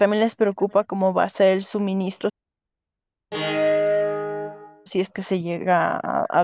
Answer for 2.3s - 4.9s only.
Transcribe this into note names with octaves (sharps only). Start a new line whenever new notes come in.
D#3 G#3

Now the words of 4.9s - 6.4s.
si es que se llega a,